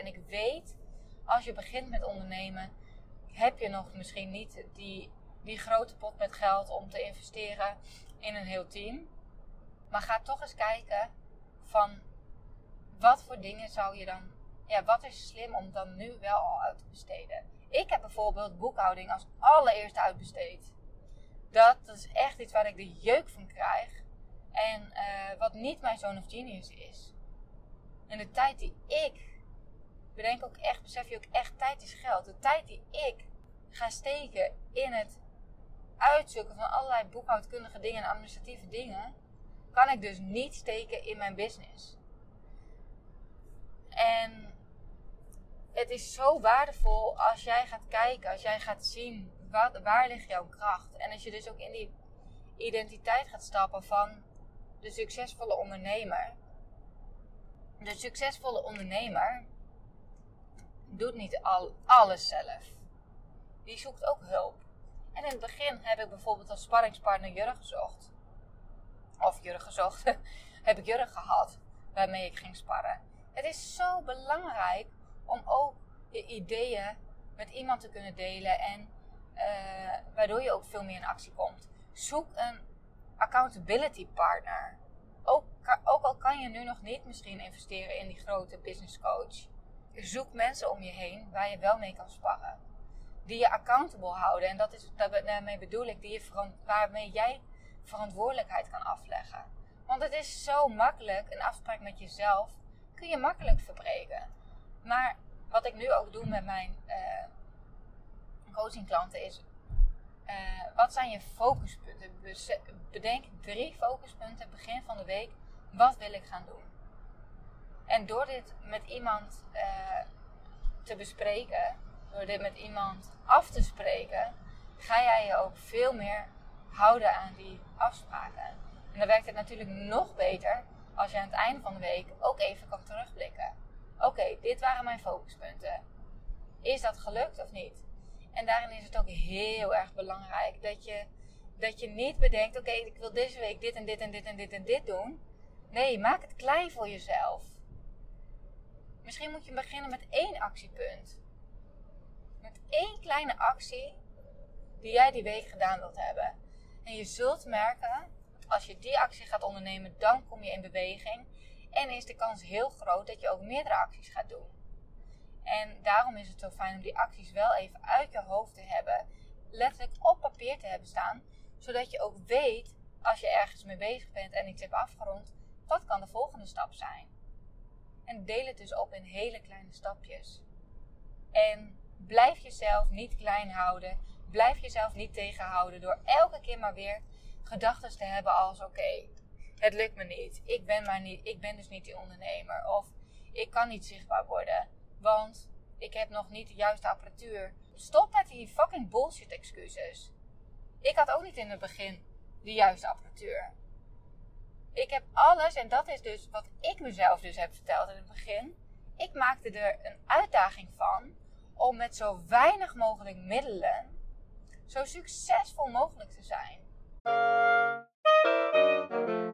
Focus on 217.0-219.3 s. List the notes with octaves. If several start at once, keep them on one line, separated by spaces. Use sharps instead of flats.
C#3 A#3 F5
D#5
E4 A#4 C5 D5 E5
F#2 D4 D#5
D#3 F#3 A#3
F3 A3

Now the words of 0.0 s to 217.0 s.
En ik weet, als je begint met ondernemen, heb je nog misschien niet die, die grote pot met geld om te investeren in een heel team. Maar ga toch eens kijken van wat voor dingen zou je dan, ja, wat is slim om dan nu wel al uit te besteden. Ik heb bijvoorbeeld boekhouding als allereerste uitbesteed. Dat, is echt iets waar ik de jeuk van krijg. En uh, wat niet mijn zoon of genius is. En de tijd die ik, bedenk ook echt, besef je ook echt, tijd is geld. De tijd die ik ga steken in het uitzoeken van allerlei boekhoudkundige dingen en administratieve dingen, kan ik dus niet steken in mijn business. En het is zo waardevol als jij gaat kijken, als jij gaat zien wat, waar ligt jouw kracht. En als je dus ook in die identiteit gaat stappen van de succesvolle ondernemer. De succesvolle ondernemer doet niet al, alles zelf. Die zoekt ook hulp. En in het begin heb ik bijvoorbeeld als sparringspartner Jurgen gezocht. Of Jurgen gezocht. heb ik Jurgen gehad waarmee ik ging sparren. Het is zo belangrijk om ook je ideeën met iemand te kunnen delen en uh, waardoor je ook veel meer in actie komt. Zoek een accountability partner. Ook, ook al kan je nu nog niet misschien investeren in die grote business coach. Zoek mensen om je heen waar je wel mee kan sparren. Die je accountable houden. En dat is, daarmee bedoel ik die je waarmee jij verantwoordelijkheid kan afleggen. Want het is zo makkelijk, een afspraak met jezelf kun je makkelijk verbreken. Maar wat ik nu ook doe met mijn uh, coachingklanten is: uh, wat zijn je focuspunten? Bedenk drie focuspunten begin van de week. Wat wil ik gaan doen? En door dit met iemand uh, te bespreken, door dit met iemand af te spreken, ga jij je ook veel meer houden aan die afspraken. En dan werkt het natuurlijk nog beter als je aan het einde van de week ook even kan terugblikken. Oké, dit waren mijn focuspunten. Is dat gelukt of niet? En daarin is het ook heel erg belangrijk dat je, dat je niet bedenkt: oké, ik wil deze week dit en dit en dit en dit en dit doen. Nee, maak het klein voor jezelf. Misschien moet je beginnen met één actiepunt. Met één kleine actie die jij die week gedaan wilt hebben. En je zult merken, als je die actie gaat ondernemen, dan kom je in beweging. En is de kans heel groot dat je ook meerdere acties gaat doen. En daarom is het zo fijn om die acties wel even uit je hoofd te hebben. Letterlijk op papier te hebben staan. Zodat je ook weet, als je ergens mee bezig bent en iets hebt afgerond, wat kan de volgende stap zijn. En deel het dus op in hele kleine stapjes. En blijf jezelf niet klein houden. Blijf jezelf niet tegenhouden door elke keer maar weer gedachten te hebben als oké, het lukt me niet. Ik ben, maar niet. ik ben dus niet die ondernemer. Of ik kan niet zichtbaar worden. Want ik heb nog niet de juiste apparatuur. Stop met die fucking bullshit excuses. Ik had ook niet in het begin de juiste apparatuur. Ik heb alles, en dat is dus wat ik mezelf dus heb verteld in het begin. Ik maakte er een uitdaging van om met zo weinig mogelijk middelen zo succesvol mogelijk te zijn.